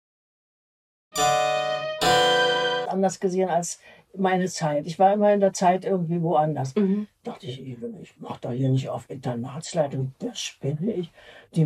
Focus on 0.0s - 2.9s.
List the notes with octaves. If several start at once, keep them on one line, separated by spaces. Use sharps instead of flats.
D3 D#5 D6
D3 F3 C4 B4 G6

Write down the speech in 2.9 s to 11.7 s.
anders gesehen als meine Zeit. Ich war immer in der Zeit irgendwie woanders. Mhm. Dachte ich, ich mache da hier nicht auf Internatsleitung, das spinne ich. Die